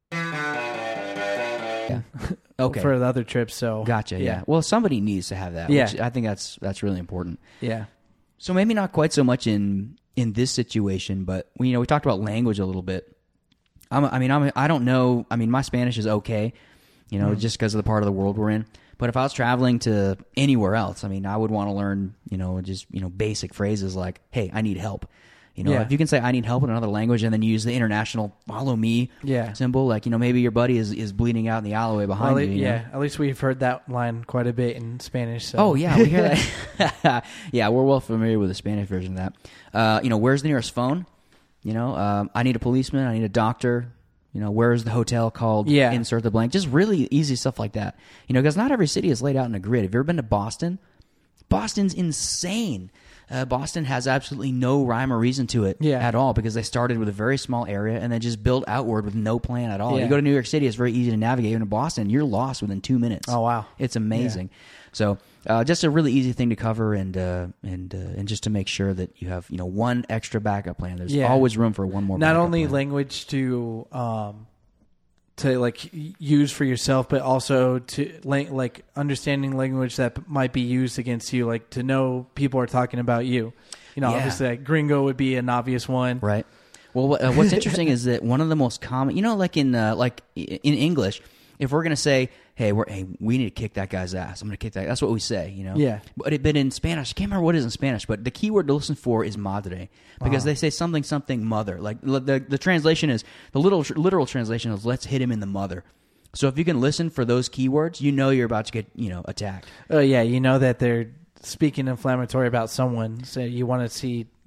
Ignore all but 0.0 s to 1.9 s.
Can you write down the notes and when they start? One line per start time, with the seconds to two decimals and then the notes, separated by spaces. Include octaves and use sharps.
0.12 E3
0.32 D3
0.53 A#2
0.74 A2
0.95 G2
1.16 G2
1.37 A#2
1.58 A2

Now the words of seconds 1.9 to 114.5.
Yeah. Okay. for the other trips. So Gotcha. Yeah. Well, somebody needs to have that. Yeah. Which I think that's that's really important. yeah, So maybe not quite so much in in this situation, but we, you know we talked about language a little bit. I'm, I mean, I'm, I don't know. I mean, my Spanish is okay, you know, just because of the part of the world we're in. But if I was traveling to anywhere else, I mean, I would want to learn, you know, just you know, basic phrases like, "Hey, I need help." You know, Yeah. if you can say "I need help" in another language and then use the international "Follow me" Yeah. symbol, like you know, maybe your buddy is, is bleeding out in the alleyway behind Well, you. you know? yeah. At least we've heard that line quite a bit in Spanish. So. Oh yeah, we hear that. yeah, we're well familiar with the Spanish version of that. Uh, you know, where's the nearest phone? You know, um, I need a policeman. I need a doctor. You know, where's the hotel called? Yeah. Insert the blank. Just really easy stuff like that. You know, because not every city is laid out in a grid. Have you ever been to Boston? Boston's insane. Uh, Boston has absolutely no rhyme or reason to it Yeah. at all because they started with a very small area and then just built outward with no plan at all. Yeah. You go to New York City, it's very easy to navigate. Even In Boston, you're lost within two minutes. Oh, wow. It's amazing. So uh, just a really easy thing to cover and uh, and uh, and just to make sure that you have you know one extra backup plan. There's Yeah. always room for one more. not only plan. language to um to like use for yourself but also to like understanding language that might be used against you like to know people are talking about you you know Yeah. obviously like gringo would be an obvious one right. Well, what, uh, what's interesting is that one of the most common, you know, like in uh, like in English, if we're gonna say, "Hey, we're hey, we need to kick that guy's ass," I'm gonna kick that. That's what we say, you know. Yeah. But it, but in Spanish, I can't remember what it is in Spanish, but the key word to listen for is madre because they say something something mother. Like l- the the translation is the little literal translation is "Let's hit him in the mother." So if you can listen for those keywords, you know you're about to get you know attacked. oh yeah you know that they're speaking inflammatory about someone so you want to see